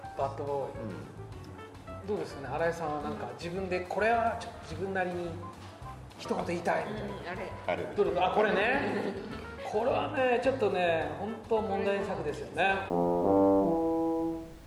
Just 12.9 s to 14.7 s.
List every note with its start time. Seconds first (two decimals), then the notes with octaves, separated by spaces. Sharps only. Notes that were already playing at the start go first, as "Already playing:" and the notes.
Already playing: F2
13.23 G2
13.63 E3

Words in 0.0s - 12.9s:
バッドボーイ。どうですかね？新井さんはなんか自分でこれはちょっと自分なりに一言言いたいみたいな。うんあれあれどれあこれねこれはねちょっとね本当問題作ですよね。